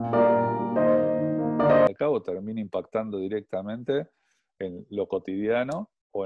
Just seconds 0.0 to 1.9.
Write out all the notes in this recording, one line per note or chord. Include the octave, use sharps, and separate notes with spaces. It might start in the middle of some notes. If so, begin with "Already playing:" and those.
Already playing: A#2
G3 A#3 A#4 D5
A#2
G3 A#3
D#3 C5 D#5
A#3
D#3
A#3
D3 A#4 D5
C5 D#5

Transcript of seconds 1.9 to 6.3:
al cabo termina impactando directamente en lo cotidiano o